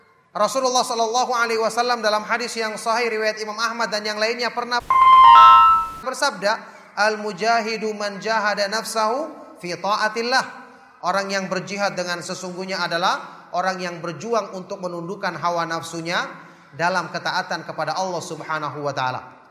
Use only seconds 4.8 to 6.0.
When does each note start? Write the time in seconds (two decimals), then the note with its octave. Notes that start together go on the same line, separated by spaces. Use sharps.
4.90 C6
5.02 C6
5.13 C6
5.24 A#5
5.35 E6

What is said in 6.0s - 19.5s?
bersabda, Al-mujahidu man jahada nafsahu fi taatillah. Orang yang berjihad dengan sesungguhnya adalah orang yang berjuang untuk menundukkan hawa nafsunya dalam ketaatan kepada Allah Subhanahu wa taala.